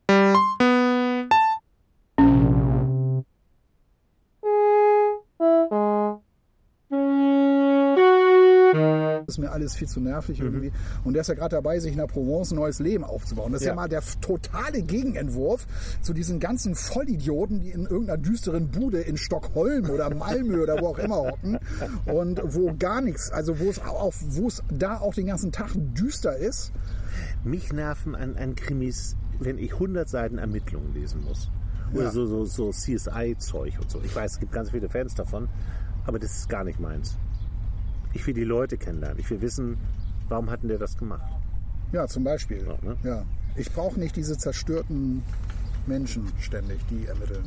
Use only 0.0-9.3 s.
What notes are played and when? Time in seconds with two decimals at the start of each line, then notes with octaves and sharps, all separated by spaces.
0.09 G3
0.35 C6
0.60 B3
1.31 A5
2.18 A#1 C#4
2.31 C3
4.45 G#4
5.40 E4
5.72 G#3
6.93 C#4
7.96 F#4
8.73 D#3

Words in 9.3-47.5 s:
ist mir alles viel zu nervig irgendwie. Und der ist ja gerade dabei, sich in der Provence ein neues Leben aufzubauen. Das ist ja, Ja. mal der totale Gegenentwurf zu diesen ganzen Vollidioten, die in irgendeiner düsteren Bude in Stockholm oder Malmö oder wo auch immer hocken und wo gar nichts, also wo es auch, wo es da auch den ganzen Tag düster ist. Mich nerven an, an Krimis, wenn ich 100 Seiten Ermittlungen lesen muss. Oder Ja. so, so, so CSI-Zeug und so. Ich weiß, es gibt ganz viele Fans davon, aber das ist gar nicht meins. Ich will die Leute kennenlernen. Ich will wissen, warum hatten der das gemacht? Ja, zum Beispiel. Ja, ne? Ja. Ich brauche nicht diese zerstörten Menschen ständig, die ermitteln.